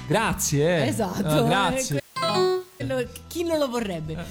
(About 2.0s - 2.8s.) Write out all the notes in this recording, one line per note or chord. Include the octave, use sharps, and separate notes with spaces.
C5
E4
G#3
F#4